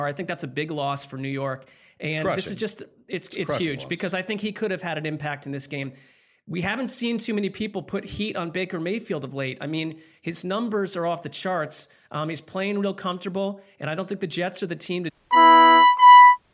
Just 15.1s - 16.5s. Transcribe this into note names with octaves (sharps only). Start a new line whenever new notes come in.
B3 E4 B5
B5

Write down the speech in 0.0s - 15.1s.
I think that's a big loss for New York. And this is just it's it's, crushing huge loss. because I think he could have had an impact in this game. We haven't seen too many people put heat on Baker Mayfield of late. I mean, his numbers are off the charts. Um, he's playing real comfortable, and I don't think the Jets are the team to